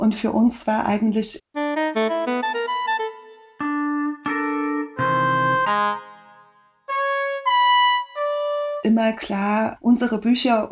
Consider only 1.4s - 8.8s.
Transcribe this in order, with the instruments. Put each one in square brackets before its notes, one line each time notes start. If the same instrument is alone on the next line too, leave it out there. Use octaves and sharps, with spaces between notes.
[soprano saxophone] D4
D#4
A3
E4
B3
A5
A#4
B5
A5
A4
[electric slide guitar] D4
D4 A4 A#4
[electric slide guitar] C3 D#3 E3 [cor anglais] C5
[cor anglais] G#3 [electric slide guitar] A#5
[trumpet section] C#5
B5
D5